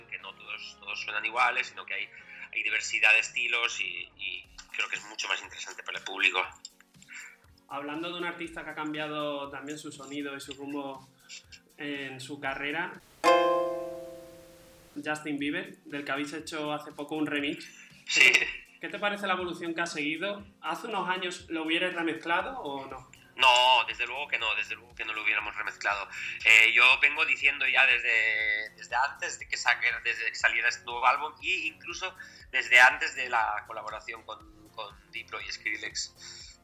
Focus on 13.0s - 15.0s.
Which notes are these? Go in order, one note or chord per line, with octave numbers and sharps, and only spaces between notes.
E3 F4 C5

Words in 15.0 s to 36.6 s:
Justin Bieber, del que habéis hecho hace poco un remix. Sí. ¿Qué te parece la evolución que ha seguido? ¿Hace unos años lo hubieras remezclado o no? No, desde luego que no, desde luego que no lo hubiéramos remezclado. Eh, yo vengo diciendo ya desde, desde antes de que, desde que saliera este nuevo álbum e incluso desde antes de la colaboración con, con Diplo y Skrillex,